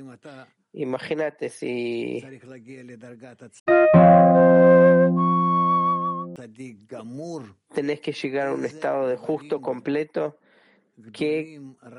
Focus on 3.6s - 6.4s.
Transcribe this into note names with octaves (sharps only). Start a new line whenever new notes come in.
F4 D#5
F3 C4 C#5
C5
C#6